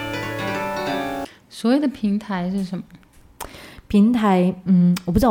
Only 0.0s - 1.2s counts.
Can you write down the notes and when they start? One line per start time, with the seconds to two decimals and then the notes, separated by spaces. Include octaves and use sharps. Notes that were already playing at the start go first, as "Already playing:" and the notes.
Already playing: A2 D4 D5
0.13 B4
0.23 C#5
0.39 G3 D4
0.47 G4
0.54 A4
0.76 F#4
0.86 C#3 G4